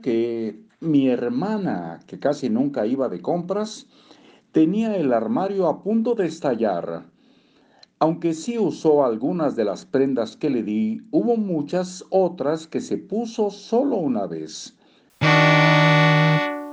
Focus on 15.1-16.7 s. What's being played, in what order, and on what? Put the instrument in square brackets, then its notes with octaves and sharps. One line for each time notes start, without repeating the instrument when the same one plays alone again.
[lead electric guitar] D#3 [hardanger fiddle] D4 F#4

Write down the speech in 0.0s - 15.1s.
que mi hermana, que casi nunca iba de compras, tenía el armario a punto de estallar. Aunque sí usó algunas de las prendas que le di, hubo muchas otras que se puso solo una vez.